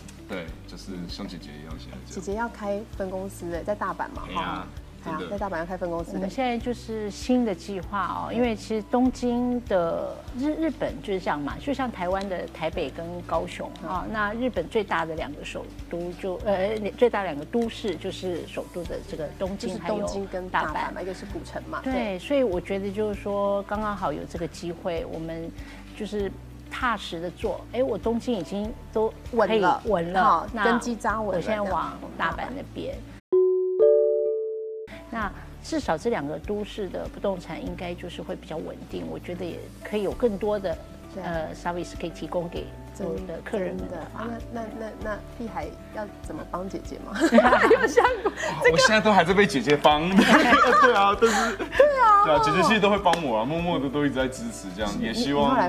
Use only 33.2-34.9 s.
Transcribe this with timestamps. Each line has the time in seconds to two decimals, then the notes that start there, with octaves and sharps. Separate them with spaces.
33.32 F#4
33.80 A4 D5
34.26 A4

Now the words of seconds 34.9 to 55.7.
那至少这两个都市的不动产应该就是会比较稳定。我觉得也可以有更多的对 呃 service 可以提供给 我们的客人们的那那那那屁孩要怎么帮姐姐吗？有想过我现在都还在被姐姐帮， 对啊，但是对啊，对啊，姐姐其实都会帮我啊，默默的都一直在支持，这样也希望后来。